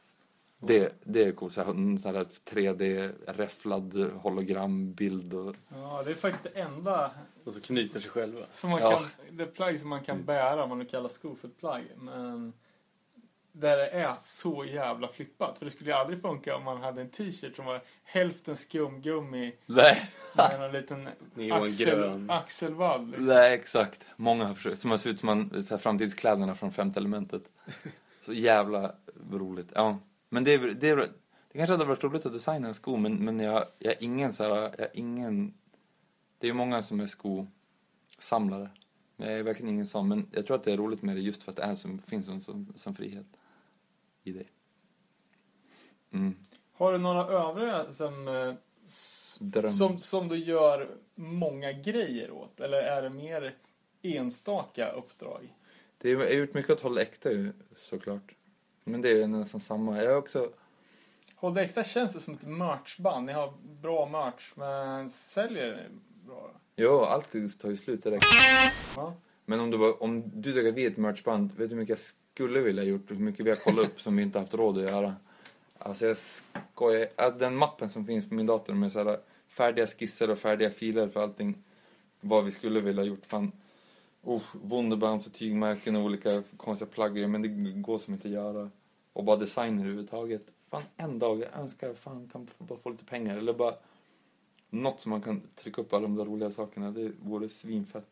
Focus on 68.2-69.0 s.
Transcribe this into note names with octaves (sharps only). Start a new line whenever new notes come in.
G#4
A#3
C4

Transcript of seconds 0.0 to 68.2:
Det, det är coolt. Så här, en sån här 3D-räfflad hologrambild. Och, Ja, det är faktiskt det enda Och så knyter sig själva. som man Ja. kan, det plagg som man kan bära, om man nu kallar skor för ett plagg. Men där det är så jävla flippat. För det skulle ju aldrig funka om man hade en t-shirt som var hälften skumgummi nej, med en liten axel, axelvadd. Liksom. nej, exakt. Många har försökt. Som har sett ut som man, så här, framtidskläderna från femte elementet. Så jävla roligt. Ja. Men det, är, det, är, det kanske hade varit roligt att designa en sko, men, men jag, jag är ingen så här, jag är ingen... Det är ju många som är skosamlare. Men jag är verkligen ingen sån. Men jag tror att det är roligt med det just för att det är som, finns en sån, sån frihet i det. Mm. Har du några övriga som, eh, Dröm. som, som du gör många grejer åt? Eller är det mer enstaka uppdrag? Det är, jag har gjort mycket åt Håll Äkta ju, såklart. Men det är ju nästan samma. Jag har också... Det extra känns det som ett merchband. Ni har bra merch, men säljer ni bra? Jo, allt tar ju slut direkt.